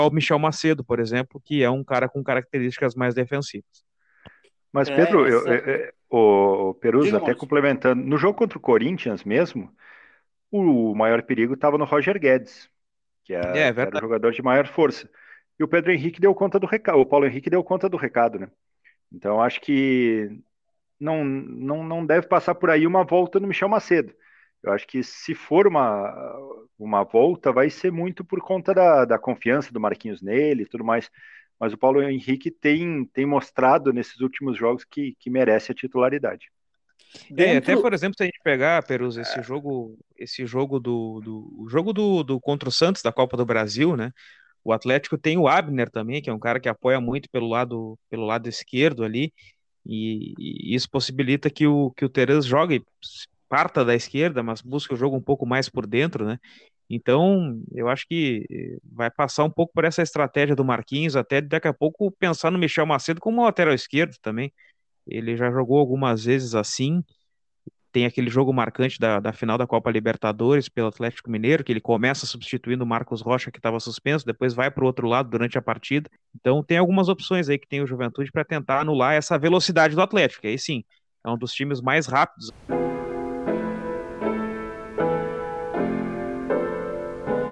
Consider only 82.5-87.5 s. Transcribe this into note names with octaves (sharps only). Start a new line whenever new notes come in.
C3 E3 B3 F4 G#4
F3 A3 E4 B4
A3 E4 A4
E3 B3 E4 A4
C3 F3 A3 D4 F4
F3 B3 D4 A4 C5
D3 G#3 B3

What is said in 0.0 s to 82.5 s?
o Michel Macedo, por exemplo, que é um cara com características mais defensivas. Mas, Pedro, é, essa... eu, eu, o Peruso, até complementando, no jogo contra o Corinthians mesmo, o maior perigo estava no Roger Guedes, que, é, é, era o jogador de maior força. E o Pedro Henrique deu conta do recado, o Paulo Henrique deu conta do recado, né? Então acho que não, não, não deve passar por aí uma volta no Michel Macedo. Eu acho que se for uma, uma volta, vai ser muito por conta da, da confiança do Marquinhos nele e tudo mais. Mas o Paulo Henrique tem, tem mostrado nesses últimos jogos que, que merece a titularidade. Dentro... É, até por exemplo, se a gente pegar, Perus, esse jogo, esse jogo do, do o jogo do, do contra o Santos da Copa do Brasil, né? O Atlético tem o Abner também, que é um cara que apoia muito pelo lado pelo lado esquerdo ali, e, e isso possibilita que o que o Terence jogue parta da esquerda, mas busque o jogo um pouco mais por dentro, né? Então, eu acho que vai passar um pouco por essa estratégia do Marquinhos, até daqui a pouco pensar no Michel Macedo como lateral esquerdo também. Ele já jogou algumas vezes assim. Tem aquele jogo marcante da, da final da Copa Libertadores pelo Atlético Mineiro, que ele começa substituindo o Marcos Rocha, que estava suspenso, depois vai para o outro lado durante a partida. Então, tem algumas opções aí que tem o Juventude para tentar anular essa velocidade do Atlético. Aí sim, é um dos times mais rápidos,